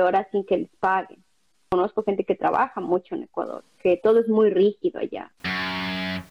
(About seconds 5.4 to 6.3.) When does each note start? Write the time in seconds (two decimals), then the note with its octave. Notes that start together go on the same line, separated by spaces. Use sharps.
5.45 F#2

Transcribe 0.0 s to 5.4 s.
horas sin que les paguen. Conozco gente que trabaja mucho en Ecuador, que todo es muy rígido allá.